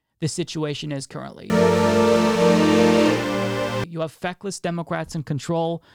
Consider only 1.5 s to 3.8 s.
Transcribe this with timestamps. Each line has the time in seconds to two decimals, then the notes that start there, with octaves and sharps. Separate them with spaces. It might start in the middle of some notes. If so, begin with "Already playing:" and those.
Already playing: G2 F3 A3 A4 A#4 D5
1.75 A4
2.07 D5
2.40 D#4
2.72 F4
3.05 A#2 G3 D4 C5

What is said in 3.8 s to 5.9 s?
You have feckless Democrats in control.